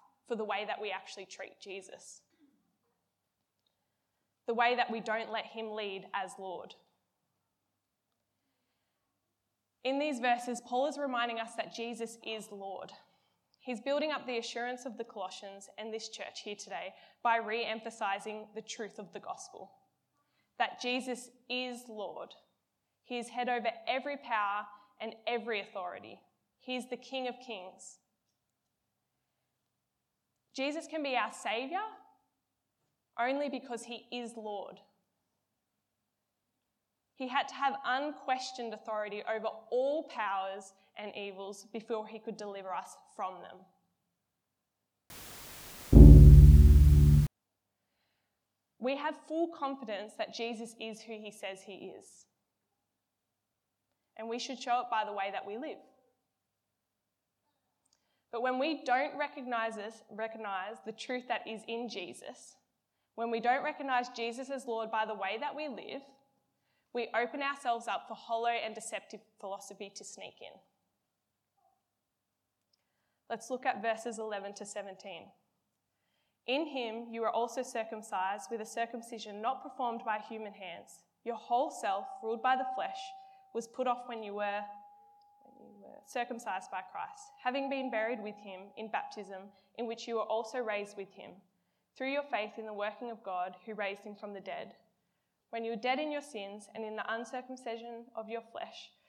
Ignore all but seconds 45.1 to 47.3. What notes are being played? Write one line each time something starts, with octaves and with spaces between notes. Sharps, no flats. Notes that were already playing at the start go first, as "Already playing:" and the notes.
A1 D2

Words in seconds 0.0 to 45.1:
for the way that we actually treat Jesus the way that we don't let him lead as Lord. In these verses, Paul is reminding us that Jesus is Lord. He's building up the assurance of the Colossians and this church here today by re emphasizing the truth of the gospel that Jesus is Lord. He is head over every power and every authority. He is the King of kings. Jesus can be our Saviour only because he is Lord. He had to have unquestioned authority over all powers and evils before he could deliver us from them.